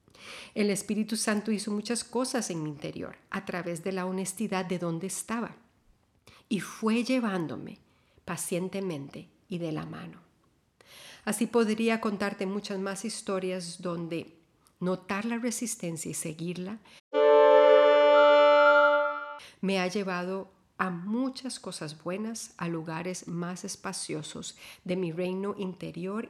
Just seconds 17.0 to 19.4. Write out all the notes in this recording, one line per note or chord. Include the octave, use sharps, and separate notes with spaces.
D4 A4 C5
E6 F6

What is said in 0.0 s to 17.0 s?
El Espíritu Santo hizo muchas cosas en mi interior a través de la honestidad de donde estaba y fue llevándome pacientemente y de la mano. Así podría contarte muchas más historias donde notar la resistencia y seguirla